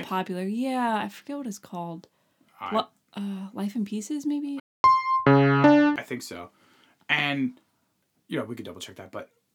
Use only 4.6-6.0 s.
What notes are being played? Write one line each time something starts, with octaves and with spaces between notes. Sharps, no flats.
C6
C#3
D4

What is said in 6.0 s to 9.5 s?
I think so, and you know we could double check that, but